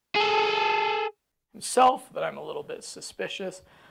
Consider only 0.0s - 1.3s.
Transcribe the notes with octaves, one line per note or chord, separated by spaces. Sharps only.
G#4 A4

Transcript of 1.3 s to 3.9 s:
himself that I'm a little bit suspicious